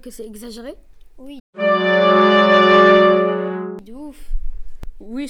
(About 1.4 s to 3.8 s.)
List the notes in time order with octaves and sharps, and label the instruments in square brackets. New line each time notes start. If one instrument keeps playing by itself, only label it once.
[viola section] F#3 G#3 [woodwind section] D5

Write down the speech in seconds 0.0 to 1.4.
que c'est exagéré? Oui,